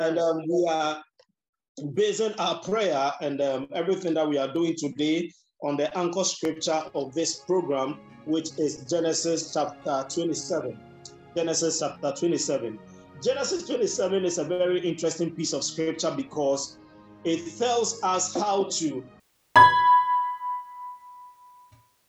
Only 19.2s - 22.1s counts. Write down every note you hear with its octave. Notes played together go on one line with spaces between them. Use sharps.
B5 G#6